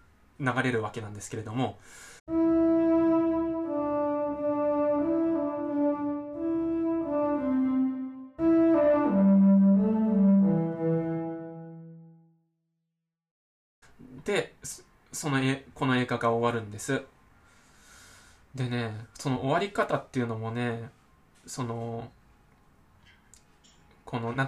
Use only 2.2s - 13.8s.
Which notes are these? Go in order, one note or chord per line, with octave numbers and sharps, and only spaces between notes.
E4
D4
D4
E4
D4
D4
E4
D4
C4
E4
D4
G3
A3
G3
E3
E3